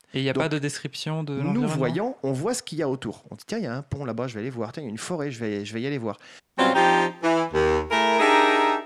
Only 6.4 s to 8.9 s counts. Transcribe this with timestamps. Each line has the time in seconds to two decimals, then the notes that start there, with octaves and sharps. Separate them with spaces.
6.58 B2 F#3 G3 C4 C#4 F4
6.75 F3 C4 D4 D#4 G4
7.23 E3
7.52 D#2
7.91 A3 E4 G#4 A#4
8.20 D4 D#4 G4 G#4 A#4 E5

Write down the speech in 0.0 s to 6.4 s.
Et il n'y a Donc, pas de description de Nous voyons, on voit ce qu'il y a autour. On dit tiens, il y a un pont là-bas, je vais aller voir. Tiens, il y a une forêt, je vais, je vais y aller voir.